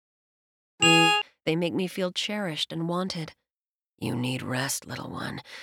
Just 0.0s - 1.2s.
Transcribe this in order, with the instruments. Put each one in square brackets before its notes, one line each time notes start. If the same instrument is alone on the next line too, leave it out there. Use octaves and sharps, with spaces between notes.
[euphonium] E3 [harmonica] G#4 G#5 [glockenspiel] F7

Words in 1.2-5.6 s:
They make me feel cherished and wanted. You need rest, little one,